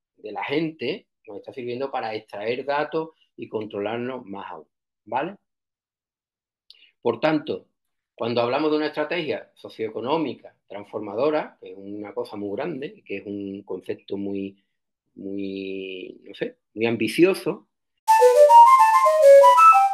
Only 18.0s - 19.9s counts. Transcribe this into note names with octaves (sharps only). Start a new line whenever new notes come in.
A5
B4
D5
A#5
C6
A5
C6
D#5
C#5
B5
E6
G5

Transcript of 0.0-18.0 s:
de la gente, nos está sirviendo para extraer datos y controlarnos más aún. ¿Vale? Por tanto, cuando hablamos de una estrategia socioeconómica transformadora, que es una cosa muy grande, que es un concepto muy, muy, no sé, muy ambicioso,